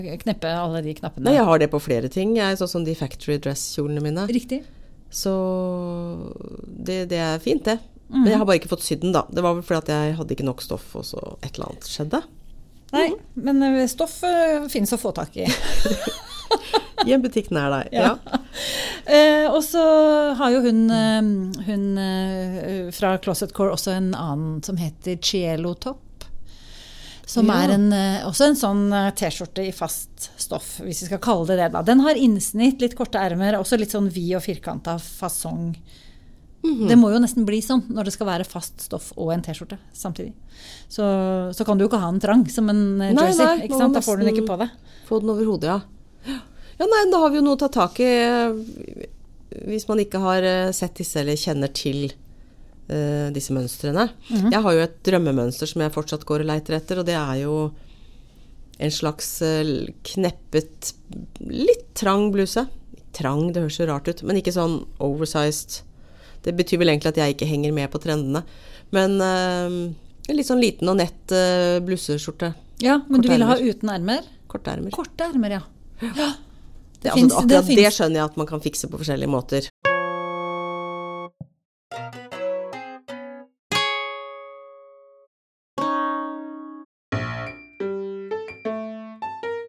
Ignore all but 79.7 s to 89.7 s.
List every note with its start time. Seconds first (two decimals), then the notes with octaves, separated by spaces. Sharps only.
79.85 F3 C#5 C#6
81.91 B2 A#4 F5
82.13 B3 B4
82.32 F#3 E4 B4 C#5
82.73 C4 G#4
83.08 B3 C#4
83.72 G#4 C#5
85.78 C#4 D#4
87.12 A#1
87.47 D7
87.80 G3
88.31 A4
88.48 D7
88.65 A3
89.22 A5
89.43 A#4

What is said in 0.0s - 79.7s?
kneppe alle de knappene. Nei, jeg har det på flere ting. Jeg, sånn som de factory dress-kjolene mine. Riktig. Så det, det er fint, det. Men jeg har bare ikke fått sydd den, da. Det var vel fordi at jeg hadde ikke nok stoff, og så et eller annet skjedde. Nei, men eh, stoff uh, finnes å få tak i. I en butikk nær deg. Ja. Ja. Eh, og så har jo hun, eh, hun eh, fra Closet Core også en annen som heter Cielo Top. Som Ja. er en, eh, også en sånn eh, T-skjorte i fast stoff, hvis vi skal kalle det det. da. Den har innsnitt, litt korte ermer, også litt sånn vid og firkanta fasong. Det må jo nesten bli sånn når det skal være fast stoff og en T-skjorte samtidig. Så, så kan du jo ikke ha den trang som en eh, Nei, jersey. nei, ikke sant? Da får du den ikke på det. Få den over hodet, ja. Ja, nei, da har vi jo noe å ta tak i eh, hvis man ikke har eh, sett disse eller kjenner til uh, disse mønstrene. Jeg har jo et drømmemønster som jeg fortsatt går og leiter etter, og det er jo en slags eh, kneppet, litt trang bluse. Trang, det høres jo rart ut, men ikke sånn oversized. Det betyr vel egentlig at jeg ikke henger med på trendene. Men eh, en litt sånn liten og nett uh, blusseskjorte. Ja, men du ville ha uten ermer? Korte ermer. Korte ermer, ja. ja. Det, Det altså, finnes- det det, skjønner jeg at man kan fikse på forskjellige måter.